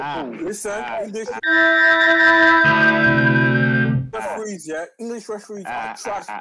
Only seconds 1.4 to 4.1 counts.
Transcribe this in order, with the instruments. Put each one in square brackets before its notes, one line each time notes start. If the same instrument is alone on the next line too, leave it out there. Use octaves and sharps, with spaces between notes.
[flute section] E4 [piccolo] G6 [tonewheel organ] A6 A#6
[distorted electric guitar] D2 [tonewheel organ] D#6
[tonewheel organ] C3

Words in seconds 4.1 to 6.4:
referees, yeah, English referees are trash, bruv.